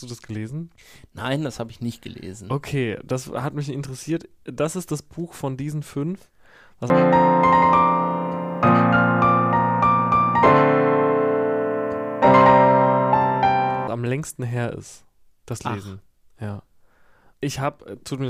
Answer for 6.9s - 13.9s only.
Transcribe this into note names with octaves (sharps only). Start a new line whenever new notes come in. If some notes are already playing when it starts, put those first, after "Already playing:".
Already playing: D3 F3 C4
A#5
C6
A#5
C6
D6
A#2 F3 C4 D#6
F6
D6
A#5
D6
D6
A#5
D3 A3 C4 C6
C3 G3 C4 A#5
C6
A#5
A5
G5